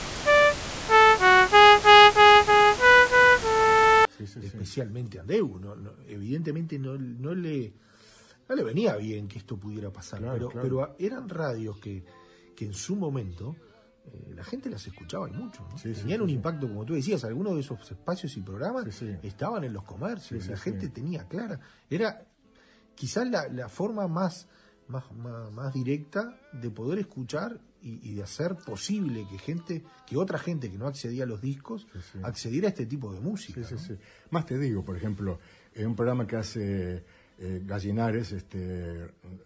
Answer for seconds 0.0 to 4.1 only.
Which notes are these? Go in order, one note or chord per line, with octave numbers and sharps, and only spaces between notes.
D5
A4
F#4
G#4
G#4
G#4
G#4
B4
B4
A4